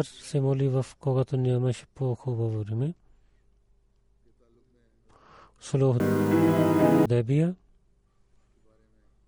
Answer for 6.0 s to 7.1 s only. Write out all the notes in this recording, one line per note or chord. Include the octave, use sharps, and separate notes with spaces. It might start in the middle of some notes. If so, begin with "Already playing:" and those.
Already playing: G#2 D#3 G3 B3 D#4
E3 E4
E4
D#4
C#3 E3 G#3 B3 D#4